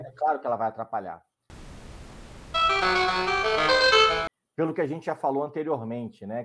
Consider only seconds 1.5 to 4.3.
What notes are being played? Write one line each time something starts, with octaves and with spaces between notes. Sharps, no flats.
E5
G4
F#3
F#4
F#3
G4
A3
D#3
C5
C5
A4
E3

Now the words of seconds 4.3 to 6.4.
Pelo que a gente já falou anteriormente, né?